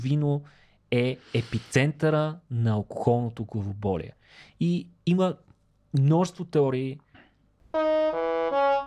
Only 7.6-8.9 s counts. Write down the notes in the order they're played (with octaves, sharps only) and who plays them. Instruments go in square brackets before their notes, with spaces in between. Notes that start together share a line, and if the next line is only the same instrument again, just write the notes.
[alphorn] D#4
E3
C#4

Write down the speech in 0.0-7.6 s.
вино е епицентъра на алкохолното главоболие. И има множество теории